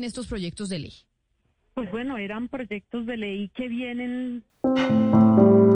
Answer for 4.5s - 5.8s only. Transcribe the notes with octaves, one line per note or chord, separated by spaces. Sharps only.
C4
A2
A2
G3